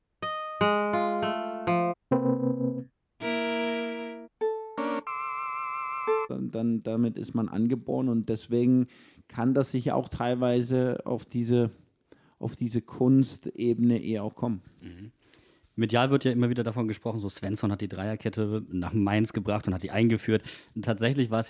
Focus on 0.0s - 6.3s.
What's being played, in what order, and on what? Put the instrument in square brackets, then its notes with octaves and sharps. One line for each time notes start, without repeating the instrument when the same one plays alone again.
[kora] D#5
G#3
F4
A3
F3
[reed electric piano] C3 A#3 C4 B4
[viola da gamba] A#3 E4 A#4
[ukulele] A4
[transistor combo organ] A#3 C#4 D4
C6 D6 E6
[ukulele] A4